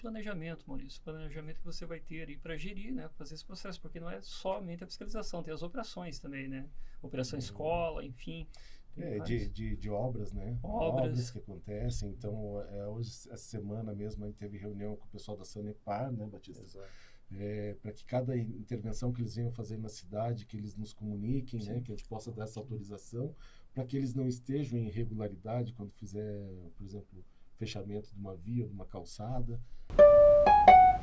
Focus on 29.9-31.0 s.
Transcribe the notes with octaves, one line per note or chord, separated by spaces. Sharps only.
D5
G#5
F#5